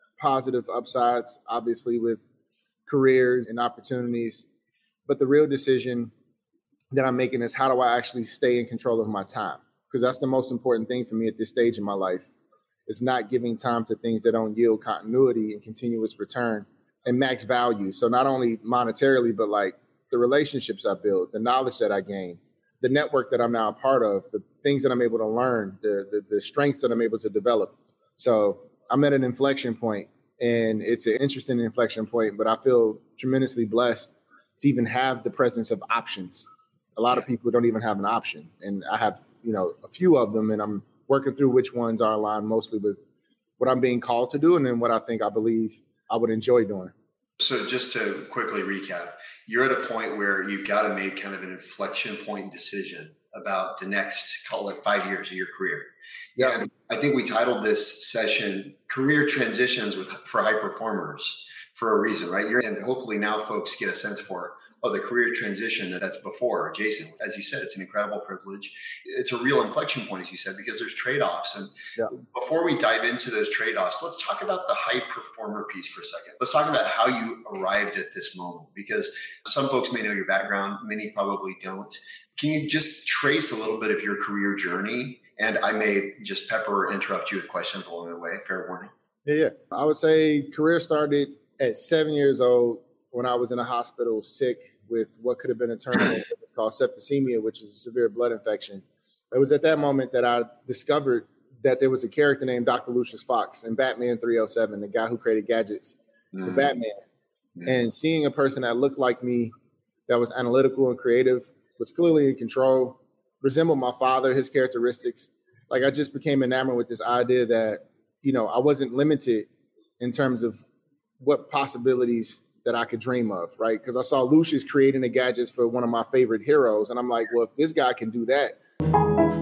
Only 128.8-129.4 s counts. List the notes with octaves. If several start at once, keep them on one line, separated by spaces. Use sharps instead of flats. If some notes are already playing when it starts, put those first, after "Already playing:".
Already playing: E2 D#3
G#4 G#5
E3 E4 E5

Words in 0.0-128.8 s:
positive upsides, obviously, with careers and opportunities. But the real decision that I'm making is how do I actually stay in control of my time? Because that's the most important thing for me at this stage in my life is not giving time to things that don't yield continuity and continuous return and max value. So not only monetarily, but like the relationships I build, the knowledge that I gain, the network that I'm now a part of, the things that I'm able to learn, the, the, the strengths that I'm able to develop. So I'm at an inflection point, and it's an interesting inflection point. But I feel tremendously blessed to even have the presence of options. A lot of people don't even have an option, and I have you know a few of them, and I'm working through which ones are aligned mostly with what I'm being called to do, and then what I think I believe I would enjoy doing. So just to quickly recap, you're at a point where you've got to make kind of an inflection point decision about the next call it five years of your career. Yeah. And I think we titled this session career transitions with for high performers for a reason, right? You're and hopefully now folks get a sense for oh the career transition that's before Jason. As you said, it's an incredible privilege. It's a real inflection point, as you said, because there's trade-offs. And yeah. before we dive into those trade-offs, let's talk about the high performer piece for a second. Let's talk about how you arrived at this moment because some folks may know your background, many probably don't. Can you just trace a little bit of your career journey? And I may just pepper or interrupt you with questions along the way. Fair warning. Yeah, yeah. I would say career started at seven years old when I was in a hospital sick with what could have been a terminal called septicemia, which is a severe blood infection. It was at that moment that I discovered that there was a character named Dr. Lucius Fox in Batman 307, the guy who created gadgets mm. for Batman. Mm. And seeing a person that looked like me, that was analytical and creative, was clearly in control, resembled my father, his characteristics. Like I just became enamored with this idea that, you know, I wasn't limited in terms of what possibilities that I could dream of, right? Because I saw Lucius creating the gadgets for one of my favorite heroes. And I'm like, well, if this guy can do that,